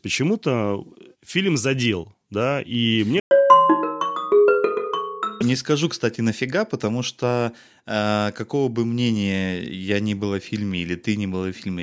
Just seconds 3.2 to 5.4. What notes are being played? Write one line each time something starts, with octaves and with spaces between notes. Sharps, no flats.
C#5
C6
D#4
A#4
C#6
D#6
G#4
B4
A4
A4
C#6
E6